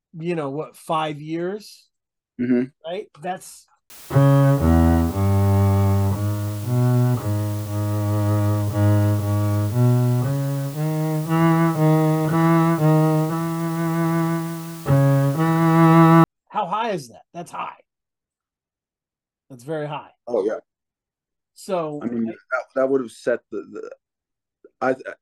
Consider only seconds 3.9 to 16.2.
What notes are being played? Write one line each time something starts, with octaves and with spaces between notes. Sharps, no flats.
C#3
E2
G2
G#2
B2
G#2
G#2
G#2
G#2
B2
C#3
D#3
E3
D#3
E3
D#3
E3
C#3
E3